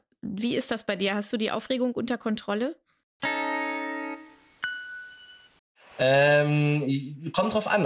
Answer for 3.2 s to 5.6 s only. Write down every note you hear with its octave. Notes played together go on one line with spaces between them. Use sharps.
C#4 D#4 A4
F#6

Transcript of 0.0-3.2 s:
Wie ist das bei dir? Hast du die Aufregung unter Kontrolle?